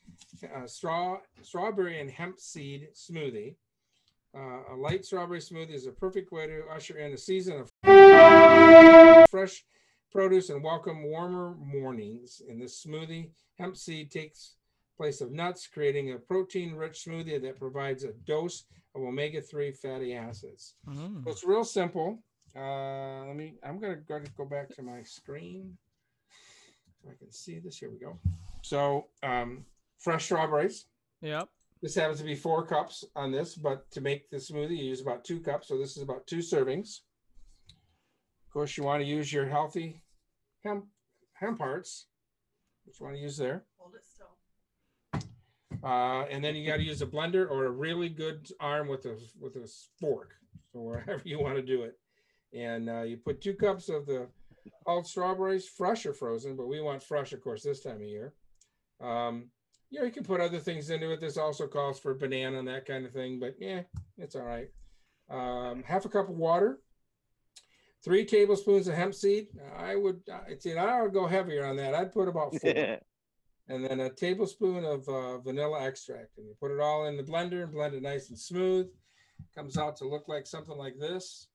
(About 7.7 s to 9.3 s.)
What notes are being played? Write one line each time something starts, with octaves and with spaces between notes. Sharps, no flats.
G4
E4
E4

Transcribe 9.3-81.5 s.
fresh produce and welcome warmer mornings. In this smoothie, hemp seed takes place of nuts, creating a protein-rich smoothie that provides a dose of omega-3 fatty acids. Mm. So it's real simple. Uh, let me. I'm gonna go, go back to my screen. So I can see this. Here we go. So um, fresh strawberries. Yep. This happens to be four cups on this, but to make the smoothie, you use about two cups. So this is about two servings. Of course, you want to use your healthy hemp hemp hearts, which you want to use there. Hold it still. Uh, and then you got to use a blender or a really good arm with a with a fork, so wherever you want to do it. And uh, you put two cups of the old strawberries, fresh or frozen, but we want fresh, of course, this time of year. Um, you know, you can put other things into it. This also calls for banana and that kind of thing, but yeah, it's all right. Um, half a cup of water, three tablespoons of hemp seed. I would, I'd say I would go heavier on that. I'd put about four. and then a tablespoon of uh, vanilla extract. And you put it all in the blender and blend it nice and smooth. Comes out to look like something like this.